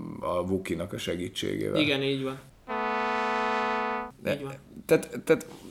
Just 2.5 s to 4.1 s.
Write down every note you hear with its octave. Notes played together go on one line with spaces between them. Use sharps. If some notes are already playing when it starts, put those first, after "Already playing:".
A3 B3